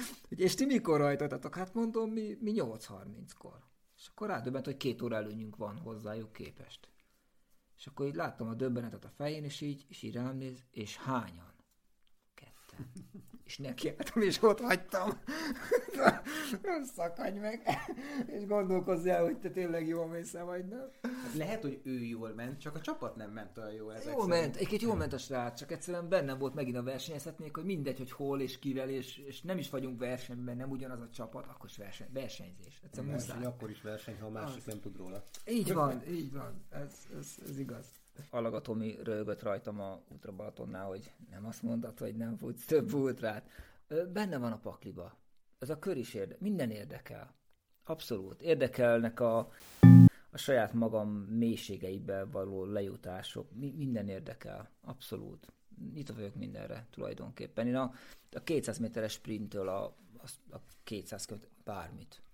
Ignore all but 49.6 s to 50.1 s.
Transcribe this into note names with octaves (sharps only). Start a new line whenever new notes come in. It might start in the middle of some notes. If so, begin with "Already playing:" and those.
A#2 F3 C4